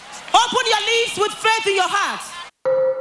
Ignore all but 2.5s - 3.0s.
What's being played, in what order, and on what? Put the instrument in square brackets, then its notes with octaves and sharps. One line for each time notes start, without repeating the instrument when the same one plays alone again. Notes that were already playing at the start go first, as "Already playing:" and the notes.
[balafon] C5